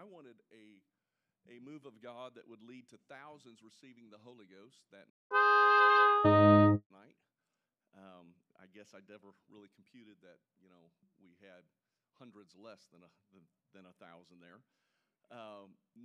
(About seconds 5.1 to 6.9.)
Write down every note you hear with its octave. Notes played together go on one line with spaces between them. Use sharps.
G#4 C5
G#2 D#4 D#5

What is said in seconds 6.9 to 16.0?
night. Um, I guess I never really computed that, you know, we had hundreds less than a, than, than a thousand there. Um,